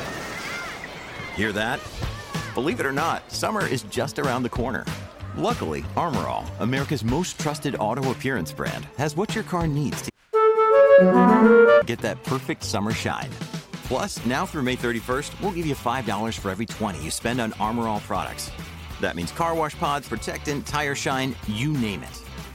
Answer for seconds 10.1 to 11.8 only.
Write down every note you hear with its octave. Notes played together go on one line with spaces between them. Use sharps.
A4
A4
C#5
C#5
F#3
B3
A3
A#4
D5